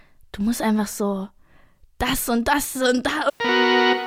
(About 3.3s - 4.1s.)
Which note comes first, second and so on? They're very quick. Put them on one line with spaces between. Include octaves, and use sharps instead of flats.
A#4 B3 F#4